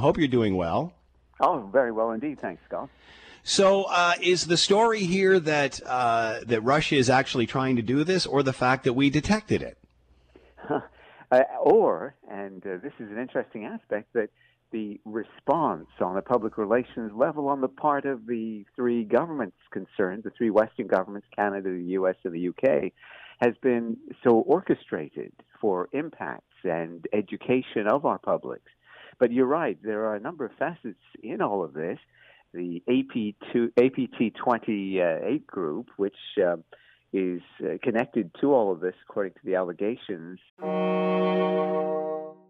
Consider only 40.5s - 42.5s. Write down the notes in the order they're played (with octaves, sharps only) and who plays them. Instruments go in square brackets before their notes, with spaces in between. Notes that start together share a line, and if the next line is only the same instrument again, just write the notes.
[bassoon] D#3 [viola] F#3